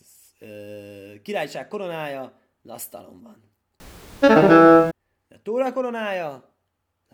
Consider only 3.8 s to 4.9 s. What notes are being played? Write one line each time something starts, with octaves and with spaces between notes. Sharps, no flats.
C#4
A3
D#3
G3
E3